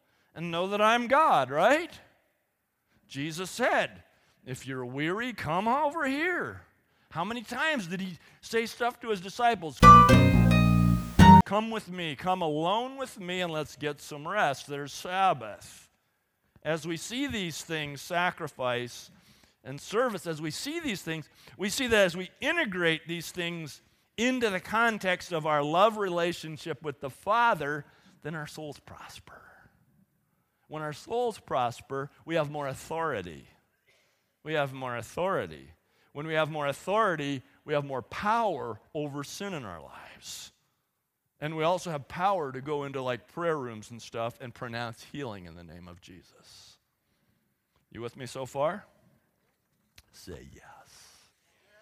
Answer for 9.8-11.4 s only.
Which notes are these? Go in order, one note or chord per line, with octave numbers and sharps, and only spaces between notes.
A#1 B4 A5 D6
F#2 B2 C5 D5 D#5
A#1
D#5
F#2 E3 G3 A3 A#5 F#6